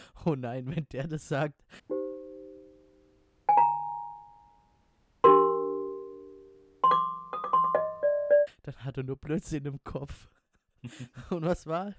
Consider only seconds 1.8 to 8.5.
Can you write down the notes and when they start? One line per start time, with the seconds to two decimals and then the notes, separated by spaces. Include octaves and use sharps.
1.90 D#4 G4 C5
3.49 G#5
3.57 A#5
5.24 D4 G4 A#4 C6
6.84 C6
6.91 D6
7.33 D#6
7.44 D6
7.53 C6
7.64 D6
7.75 D#5
8.03 D5
8.31 D5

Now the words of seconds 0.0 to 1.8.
oh nein, wenn der das sagt,